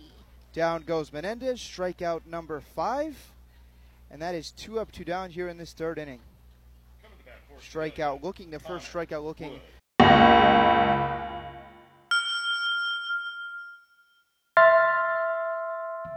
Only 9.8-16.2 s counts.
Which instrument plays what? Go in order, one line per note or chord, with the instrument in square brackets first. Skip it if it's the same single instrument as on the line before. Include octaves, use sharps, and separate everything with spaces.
[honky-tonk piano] F#1 C#2
[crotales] F6
[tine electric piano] E5 C6 F6 A6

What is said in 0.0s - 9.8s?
three. Down goes Menendez, strikeout number five. And that is two up, two down here in this third inning. Strikeout looking, the first strikeout looking